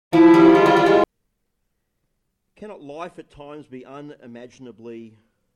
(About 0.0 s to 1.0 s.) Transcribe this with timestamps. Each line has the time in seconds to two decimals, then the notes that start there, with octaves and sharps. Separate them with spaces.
0.13 F3 E4
0.34 G3
0.54 G#3 F4
0.66 G3
0.77 G3
0.86 G#3